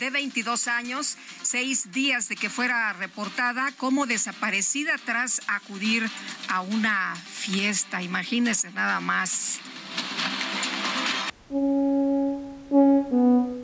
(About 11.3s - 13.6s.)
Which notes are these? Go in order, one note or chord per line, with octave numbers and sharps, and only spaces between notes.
C#4
C#4
B3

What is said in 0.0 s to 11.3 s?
de 22 años, seis días de que fuera reportada como desaparecida tras acudir a una fiesta. Imagínese nada más.